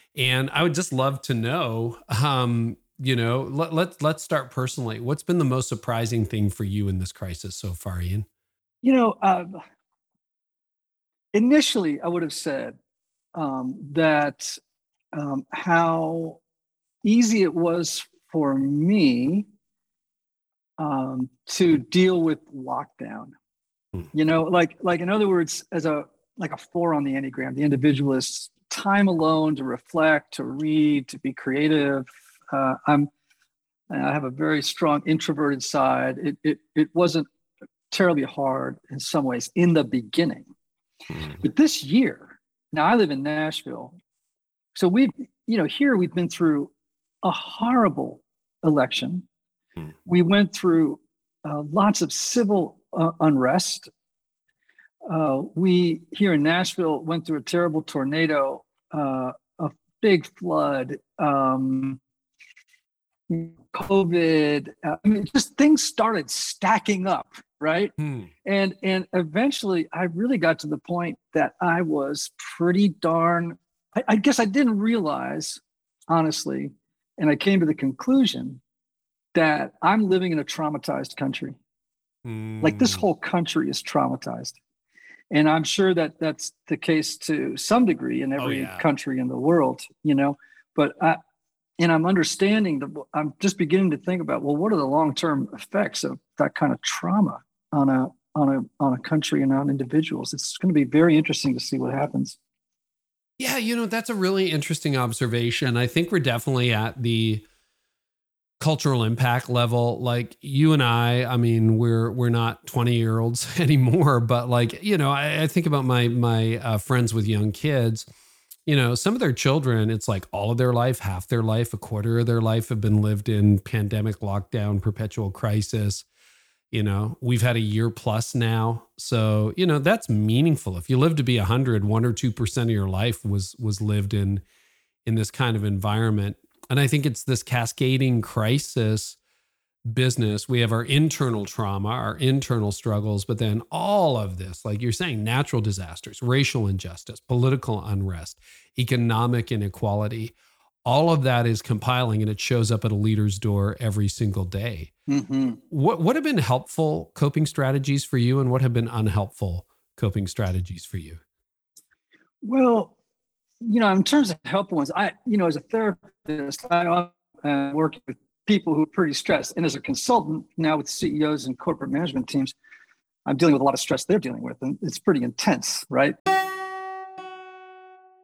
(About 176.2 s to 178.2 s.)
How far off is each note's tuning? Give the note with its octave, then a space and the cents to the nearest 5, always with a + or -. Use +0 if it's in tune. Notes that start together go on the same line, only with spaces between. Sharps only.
F#4 +45
F#4 +15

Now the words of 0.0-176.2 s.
And I would just love to know, um, you know, let, let, let's start personally. What's been the most surprising thing for you in this crisis so far, Ian? You know, uh, initially I would have said um, that um, how easy it was for me um, to deal with lockdown. Hmm. You know, like like in other words, as a like a four on the enneagram, the individualist time alone to reflect, to read, to be creative. Uh, I'm I have a very strong introverted side. It it it wasn't terribly hard in some ways in the beginning, hmm. but this year. Now I live in Nashville, so we've, you know, here we've been through a horrible election. Hmm. We went through uh, lots of civil uh, unrest. Uh, we here in Nashville went through a terrible tornado, uh, a big flood, um, COVID. Uh, I mean, just things started stacking up, right? Hmm. And and eventually, I really got to the point that I was pretty darn I, I guess I didn't realize, honestly, and I came to the conclusion that I'm living in a traumatized country. Mm. Like this whole country is traumatized. And I'm sure that that's the case to some degree in oh, every oh, yeah. country in the world, you know. But I, and I'm understanding that I'm just beginning to think about well, what are the long term effects of that kind of trauma on a on a on a country and on individuals? It's going to be very interesting to see what happens. Yeah, you know, that's a really interesting observation. I think we're definitely at the cultural impact level like you and i i mean we're we're not 20 year olds anymore but like you know i, I think about my my uh, friends with young kids. You know some of their children it's like all of their life half their life a quarter of their life have been lived in pandemic lockdown perpetual crisis. You know we've had a year plus now. So you know that's meaningful. If you live to be 100 1 or 2% of your life was was lived in in this kind of environment and i think it's this cascading crisis business we have our internal trauma our internal struggles but then all of this like you're saying natural disasters racial injustice political unrest economic inequality all of that is compiling and it shows up at a leader's door every single day. Mm-hmm. What what have been helpful coping strategies for you, and what have been unhelpful coping strategies for you? Well, you know, in terms of helpful ones, I you know, as a therapist, I uh, work with people who are pretty stressed, and as a consultant now with CEOs and corporate management teams, I'm dealing with a lot of stress they're dealing with, and it's pretty intense, right?